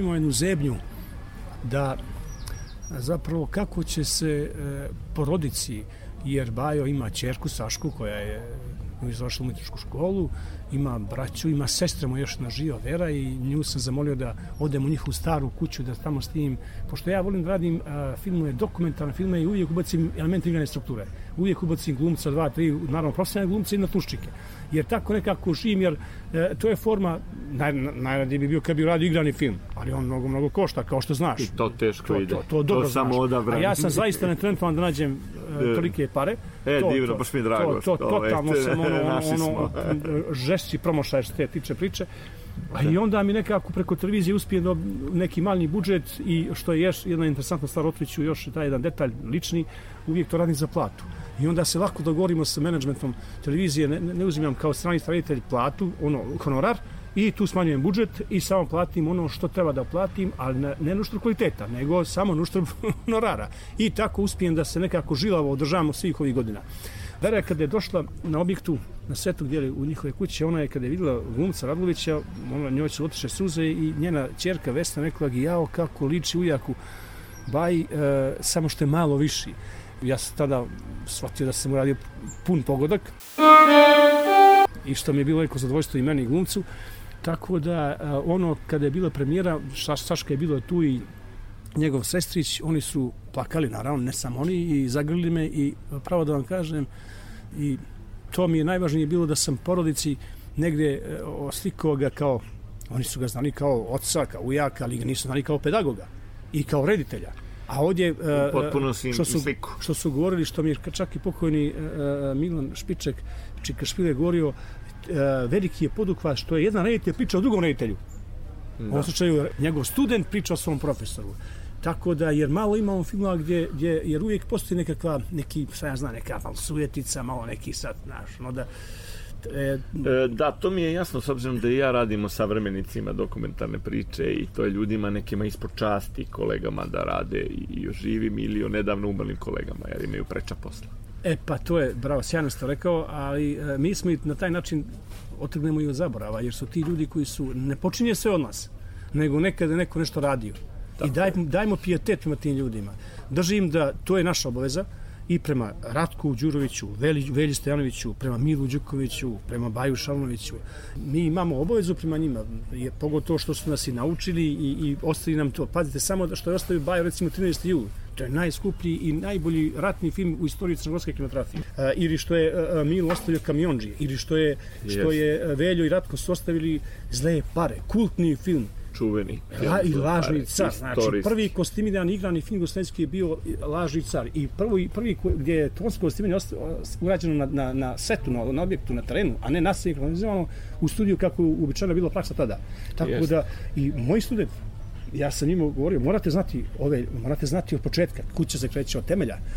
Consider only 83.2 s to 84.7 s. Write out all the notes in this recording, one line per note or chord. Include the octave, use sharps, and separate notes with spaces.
D#4
D4
G4